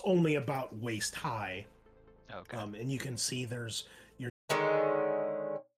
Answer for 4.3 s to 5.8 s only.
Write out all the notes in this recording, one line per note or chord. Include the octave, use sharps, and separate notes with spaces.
D3 D#3 G#3 C#4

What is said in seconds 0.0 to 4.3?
only about waist high. Okay. Um, and you can see there's, you're